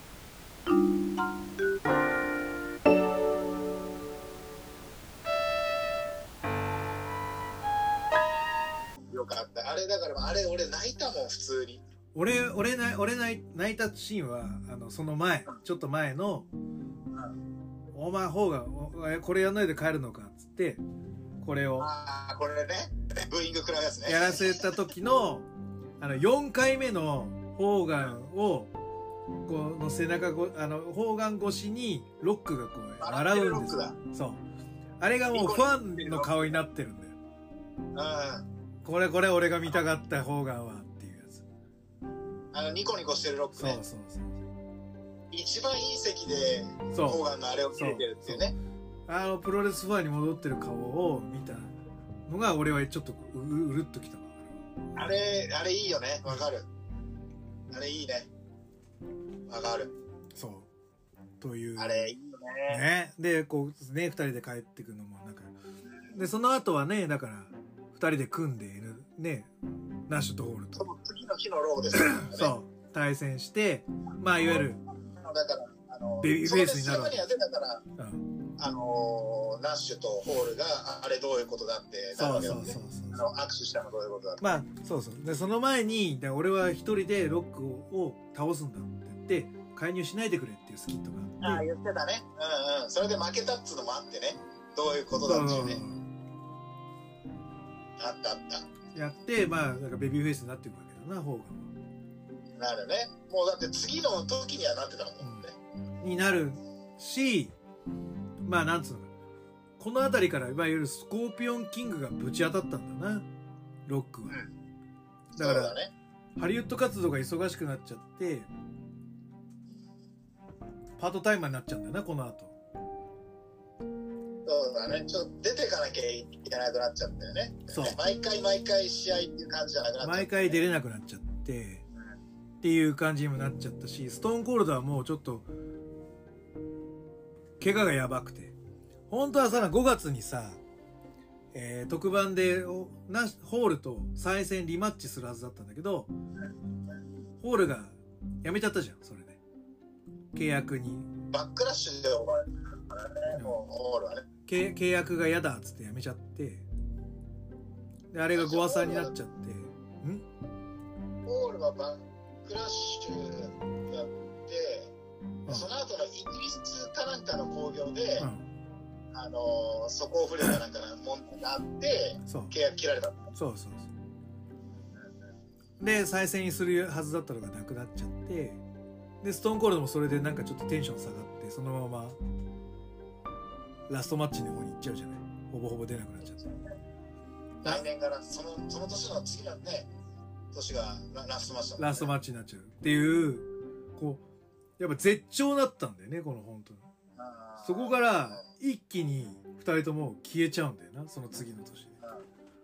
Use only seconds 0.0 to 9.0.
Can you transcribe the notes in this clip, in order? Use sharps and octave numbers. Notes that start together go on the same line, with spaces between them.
G3 D4 D#4 F4
F#5 A#5 C6 F6
G4 F#6
D3 C4 D4 F4 A#4
F#3 D4 A4 E7
D5 E5
G1 A5
B5
G#5
D#5 A#5 B5 G#6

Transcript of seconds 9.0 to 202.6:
良かった。あれだから、あれ俺泣いたもん、普通に。俺、俺な、俺泣い泣いたシーンは、あの、その前、ちょっと前の、お前方が、これやんないで帰るのか、つって、これをああ、これね、ブーイング食らうやつね。やらせた時の、あの、4回目のホーガンを、この背中ご、あの、ホーガン越しにロックがこう、笑うんですよ。そう。あれがもうファンの顔になってるんだよ。うん。これこれ俺が見たかったホーガンはっていうやつ。あの、ニコニコしてるロックそうね。そうそう。一番いい席で、そうホーガンのあれを切れてるっていうね。あの、プロレスファンに戻ってる顔を見たのが、俺はちょっとうるっときたわ。あれ、あれいいよね。わかる。あれいいね。わかる。そう。という。あれいいよね。ね。で、こう、ね、二人で帰ってくるのも、なんか。で、その後はね、だから、二人で組んでいる、ね、ナッシュとホールと。その次の日のローですよね。そう。対戦して、まあ、いわゆる、だから、あの、ベビーフェイスになるから、うん。あの、ナッシュとホールが、ああれどういうことだってなるそうそうわけだうそうあ。の、握手したのどういうことだって。まあ、そうそう。で、その前に、で俺は一人でロックを倒すんだって言って、介入しないでくれっていうスキットがああ、あって。言ってたね。うんうん。それで負けたっつうのもあってね。どういうことだっていね。そあったあった。うやって、まあ、なんかベビーフェイスになっていくわけだな、方が。なるね。もうだって次の時にはなってたもんね。になるし、まあ、なんつうのか。この辺りから、いわゆるスコーピオンキングがぶち当たったんだな、ロックは。だからね。ハリウッド活動が忙しくなっちゃって、パートタイマーになっちゃうんだよな、この後。そうだね。ちょっと出てかなきゃいけなくなっちゃったよね。そう毎回毎回試合っていう感じじゃなくなっちゃった。毎回出れなくなっちゃって、っていう感じにもなっちゃったし、ストーンコールドはもうちょっと、怪我がやばくて。本当はさ、5月にさ、えー、特番で、おな、ホールと再戦リマッチするはずだったんだけど、ホールが辞めちゃったじゃん、それで。契約に。バックラッシュで終わるからね。もう、ホールはね。契契約が嫌だっつって辞めちゃって、で、あれがゴアさんになっちゃって、ん？ホールはバックラッシュやって、うんその後のイギリスかなんかの興行で、うん。あのー、素行不良かなんかの問題があって。契約切られた。そうそうそう。で、再戦にするはずだったのがなくなっちゃって、で、ストーンコールドもそれでなんかちょっとテンション下がって、そのまま、ラストマッチの方に行っちゃうじゃない？ほぼほぼ出なくなっちゃって。来年から、その、その年の次のね、年がララストマッチねラストマッチになっちゃうっていう、こう、やっぱ絶頂だったんだよね、この本当に。そこから、一気に二人とも消えちゃうんだよな、その次の年で。